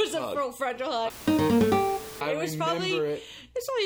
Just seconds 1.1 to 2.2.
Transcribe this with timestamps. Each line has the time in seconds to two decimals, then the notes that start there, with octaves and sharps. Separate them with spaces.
1.27 D#4
1.39 D#3
1.50 A#3
1.61 A3
1.72 G4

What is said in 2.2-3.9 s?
I it was probably it. it. was probably